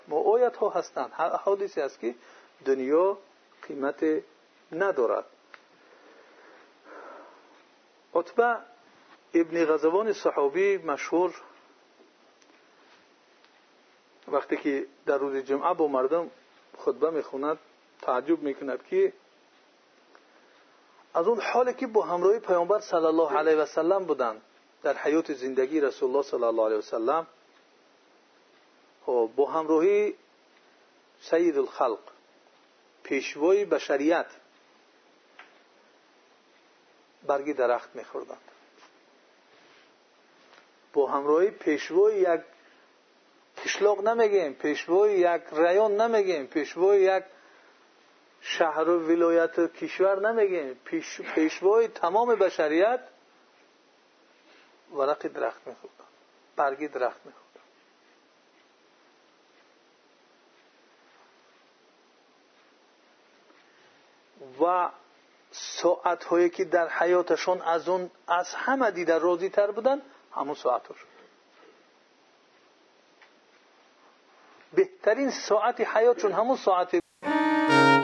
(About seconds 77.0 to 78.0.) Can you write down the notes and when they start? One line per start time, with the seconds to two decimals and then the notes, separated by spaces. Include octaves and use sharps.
77.24 D4 D#4
77.69 C#3 A#4